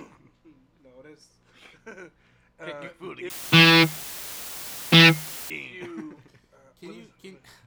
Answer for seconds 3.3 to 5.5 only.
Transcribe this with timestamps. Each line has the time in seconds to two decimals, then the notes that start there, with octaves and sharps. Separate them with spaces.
3.54 E3
4.93 E3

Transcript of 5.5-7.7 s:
you uh, Can you can